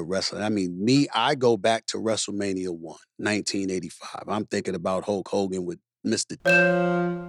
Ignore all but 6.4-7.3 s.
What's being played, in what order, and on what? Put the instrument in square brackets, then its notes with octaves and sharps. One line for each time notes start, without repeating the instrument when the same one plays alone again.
[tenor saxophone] F3 [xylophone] C#5 G6 E7